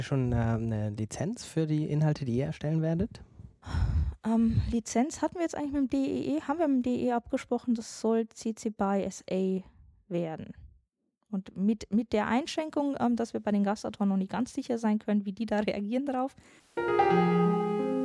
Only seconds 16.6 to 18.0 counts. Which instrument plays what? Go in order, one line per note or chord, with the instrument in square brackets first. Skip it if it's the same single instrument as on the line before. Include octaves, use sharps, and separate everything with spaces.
[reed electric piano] F4 [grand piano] A#4
[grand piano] G#4
G4
[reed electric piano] F3 [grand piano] G#4
[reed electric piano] G#3
C4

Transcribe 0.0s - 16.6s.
schon äh, eine Lizenz für die Inhalte, die ihr erstellen werdet? Ähm, Lizenz hatten wir jetzt eigentlich mit dem DEE, haben wir mit dem DEE abgesprochen, das soll CC BY SA werden. Und mit, mit der Einschränkung, ähm, dass wir bei den Gastautoren noch nicht ganz sicher sein können, wie die da reagieren darauf,